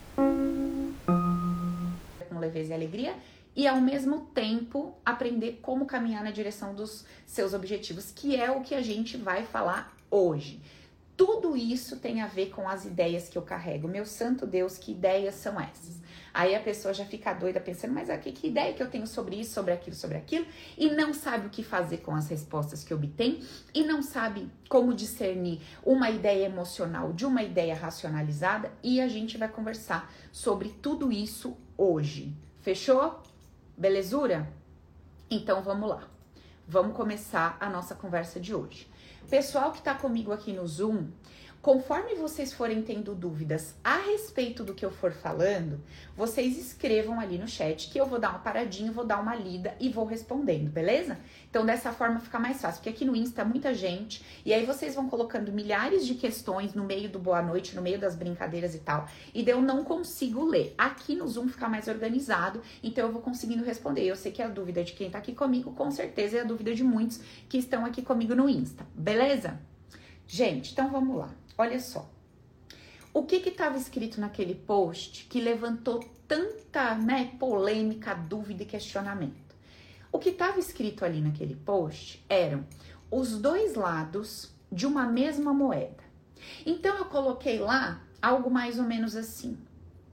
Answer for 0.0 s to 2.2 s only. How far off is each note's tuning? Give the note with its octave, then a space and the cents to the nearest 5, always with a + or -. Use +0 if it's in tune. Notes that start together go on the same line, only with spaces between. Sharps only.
C#4 -30 E4 +0
F3 +0 D#6 +0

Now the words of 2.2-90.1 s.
com leveza e alegria e ao mesmo tempo aprender como caminhar na direção dos seus objetivos, que é o que a gente vai falar hoje. Tudo isso tem a ver com as ideias que eu carrego. Meu santo Deus, que ideias são essas? Aí a pessoa já fica doida pensando, mas aqui que ideia que eu tenho sobre isso, sobre aquilo, sobre aquilo, e não sabe o que fazer com as respostas que obtém, e não sabe como discernir uma ideia emocional de uma ideia racionalizada, e a gente vai conversar sobre tudo isso hoje. Fechou? Belezura? Então vamos lá. Vamos começar a nossa conversa de hoje. Pessoal que está comigo aqui no Zoom, Conforme vocês forem tendo dúvidas a respeito do que eu for falando, vocês escrevam ali no chat que eu vou dar uma paradinha, vou dar uma lida e vou respondendo, beleza? Então dessa forma fica mais fácil, porque aqui no Insta muita gente e aí vocês vão colocando milhares de questões no meio do boa noite, no meio das brincadeiras e tal, e daí eu não consigo ler. Aqui no Zoom fica mais organizado, então eu vou conseguindo responder. Eu sei que a dúvida de quem tá aqui comigo, com certeza é a dúvida de muitos que estão aqui comigo no Insta, beleza? Gente, então vamos lá. Olha só. O que estava escrito naquele post que levantou tanta né, polêmica, dúvida e questionamento? O que estava escrito ali naquele post eram os dois lados de uma mesma moeda. Então eu coloquei lá algo mais ou menos assim.